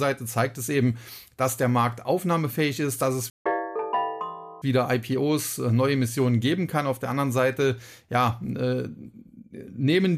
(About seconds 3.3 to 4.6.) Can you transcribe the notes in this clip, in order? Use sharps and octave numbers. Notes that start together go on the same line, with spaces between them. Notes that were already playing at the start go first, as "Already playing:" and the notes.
E4 G4 B4 D5 D#5 F5
A4 A5
D#5 F5 G5 B5
C6 D#6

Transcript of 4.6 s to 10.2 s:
wieder IPOs, äh, neue Emissionen geben kann. Auf der anderen Seite, ja, äh, nehmen